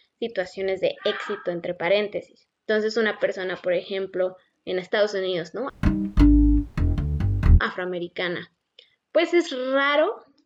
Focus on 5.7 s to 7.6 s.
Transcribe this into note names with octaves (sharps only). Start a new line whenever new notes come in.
G3 D#4
G#1 D4
E1
D2
G1
D#1 F2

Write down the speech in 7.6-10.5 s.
Afroamericana, pues es raro